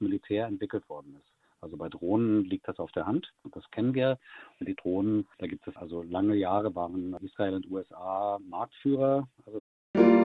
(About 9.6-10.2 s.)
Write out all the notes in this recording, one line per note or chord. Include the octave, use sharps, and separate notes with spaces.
G3 A#3 F4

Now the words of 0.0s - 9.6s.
Militär entwickelt worden ist. Also bei Drohnen liegt das auf der Hand. Das kennen wir. Und die Drohnen, da gibt es also lange Jahre waren Israel und USA Marktführer, also